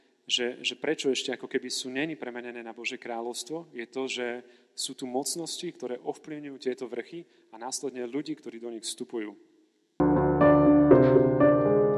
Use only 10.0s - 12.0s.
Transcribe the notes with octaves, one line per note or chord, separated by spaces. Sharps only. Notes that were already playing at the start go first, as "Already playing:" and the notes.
Already playing: D2 D3 F3
D2
D2 D5
D3
C3 C5
C3
D4 D5
G#3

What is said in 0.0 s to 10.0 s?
že, že prečo ešte ako keby sú není premenené na Bože kráľovstvo, je to, že sú tu mocnosti, ktoré ovplyvňujú tieto vrchy a následne ľudí, ktorí do nich vstupujú.